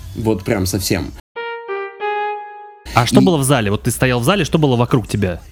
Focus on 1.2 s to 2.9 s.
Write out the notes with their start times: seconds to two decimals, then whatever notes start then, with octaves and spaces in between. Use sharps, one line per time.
1.36 A#4
1.69 G4
2.01 G#4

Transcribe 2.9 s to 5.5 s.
А что И- было в зале? Вот ты стоял в зале, что было вокруг тебя?